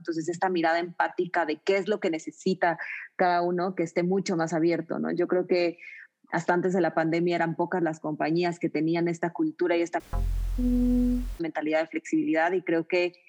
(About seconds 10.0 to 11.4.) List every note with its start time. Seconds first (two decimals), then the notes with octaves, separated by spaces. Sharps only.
10.13 F1
10.59 B3